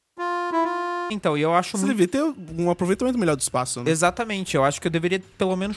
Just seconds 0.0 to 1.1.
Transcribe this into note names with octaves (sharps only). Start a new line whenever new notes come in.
F4
E4
F4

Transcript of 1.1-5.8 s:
então, e eu acho Você muito. devia ter um aproveitamento melhor do espaço, né? Exatamente, eu acho que eu deveria pelo menos